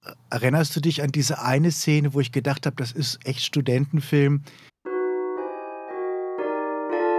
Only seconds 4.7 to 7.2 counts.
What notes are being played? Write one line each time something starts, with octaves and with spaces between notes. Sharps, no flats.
D#4 F#4 B4
E4 G4 C5 D#5 G#5
F#4 A#4 D#5 G5
D#4 G4 A#4 D5
F4 A4 D5 F5 A5